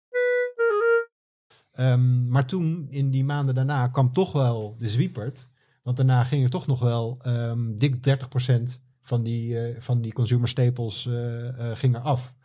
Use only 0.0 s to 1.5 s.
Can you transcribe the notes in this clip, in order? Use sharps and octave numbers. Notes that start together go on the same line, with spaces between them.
B4
A#4
G#4
A#4